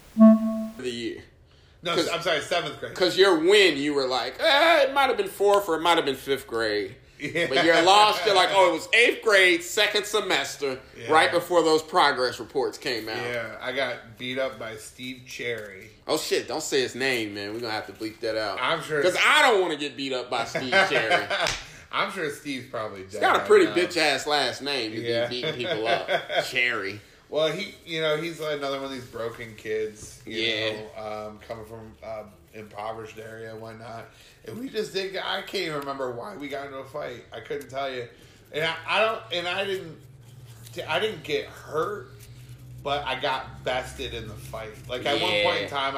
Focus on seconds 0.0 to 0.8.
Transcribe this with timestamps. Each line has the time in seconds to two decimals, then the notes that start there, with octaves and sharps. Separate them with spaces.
0.19 A3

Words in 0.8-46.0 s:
the year. No, I'm sorry, seventh grade. Because your win, you were like, eh, it might have been fourth or it might have been fifth grade. Yeah. But your loss, you're like, oh, it was eighth grade, second semester, Yeah. right before those progress reports came out. Yeah, I got beat up by Steve Cherry. Oh shit! Don't say his name, man. We're gonna have to bleep that out. I'm sure because I don't want to get beat up by Steve Cherry. I'm sure Steve's probably dead. He's got a pretty now. bitch ass last name to Yeah. be beating people up. Cherry. Well, he, you know, he's another one of these broken kids. You Yeah. know, um, coming from um, impoverished area and whatnot. And we just did. I can't even remember why we got into a fight. I couldn't tell you. And I, I don't. And I didn't. I didn't get hurt. But I got bested in the fight. Like at one point in time,